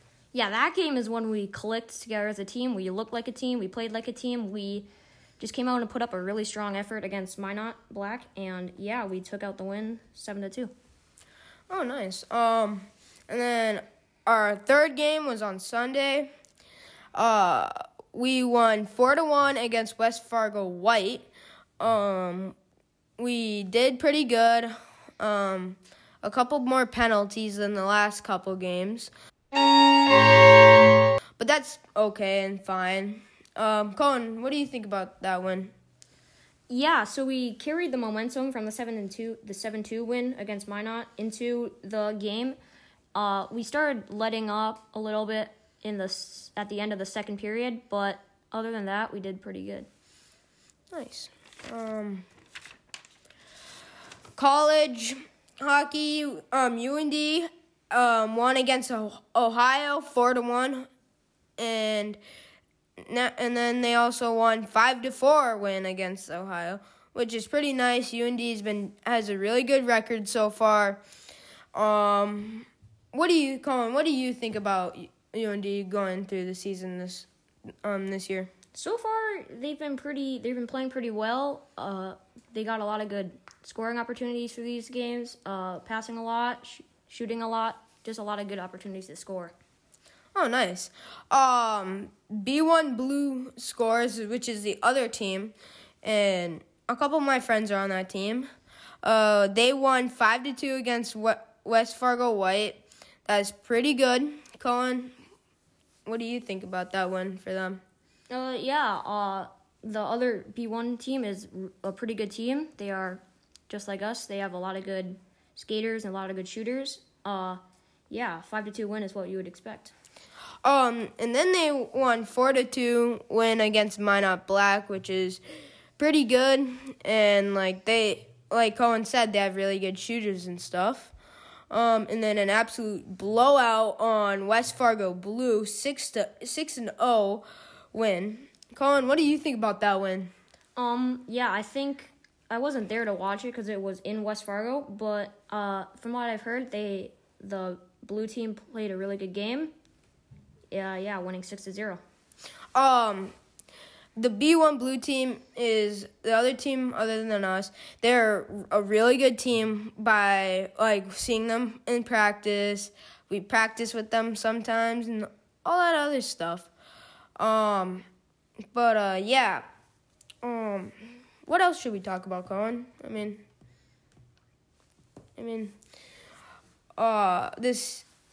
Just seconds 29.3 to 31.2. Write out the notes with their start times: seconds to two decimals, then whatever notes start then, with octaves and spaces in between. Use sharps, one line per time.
29.53 C#4 A#5
30.10 A2 G4 C#5 A#5 C6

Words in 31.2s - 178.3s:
but that's okay and fine. Um, Cohen, what do you think about that win? Yeah, so we carried the momentum from the seven and two, the seven two win against Minot into the game. Uh, we started letting up a little bit in the at the end of the second period, but other than that, we did pretty good. Nice. Um, college hockey, um, UND um, won against Ohio four to one, and and then they also won five to four win against Ohio, which is pretty nice. UND's been has a really good record so far. Um, what do you, Colin? What do you think about UND going through the season this um this year? So far, they've been pretty. They've been playing pretty well. Uh, they got a lot of good scoring opportunities for these games. Uh, passing a lot, sh- shooting a lot, just a lot of good opportunities to score. Oh, nice. Um, B1 Blue scores, which is the other team, and a couple of my friends are on that team. Uh, they won five to two against West Fargo White. That's pretty good. Colin, what do you think about that one for them? Uh, yeah. Uh, the other B1 team is a pretty good team. They are just like us. They have a lot of good skaters and a lot of good shooters. Uh, yeah, five to two win is what you would expect. Um, and then they won four to two win against Minot Black, which is pretty good. And like they, like Cohen said, they have really good shooters and stuff. Um, and then an absolute blowout on West Fargo Blue, six to six and zero oh win. Colin, what do you think about that win? Um, yeah, I think I wasn't there to watch it because it was in West Fargo, but uh, from what I've heard, they the blue team played a really good game. Yeah, yeah, winning six to zero. Um, the B1 blue team is the other team other than us. They're a really good team by like seeing them in practice. We practice with them sometimes and all that other stuff. Um, but uh, yeah. Um, what else should we talk about, Colin? I mean, I mean, uh, this,